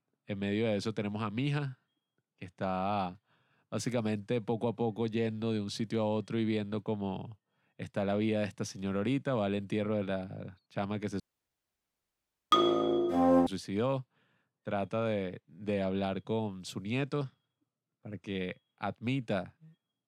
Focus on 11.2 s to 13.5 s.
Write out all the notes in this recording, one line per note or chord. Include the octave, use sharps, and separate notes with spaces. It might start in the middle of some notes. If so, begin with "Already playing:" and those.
A1 F4 F#4 D#6
F2 C4